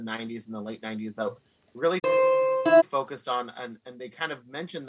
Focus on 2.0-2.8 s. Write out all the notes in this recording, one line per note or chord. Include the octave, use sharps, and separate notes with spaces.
C5
E4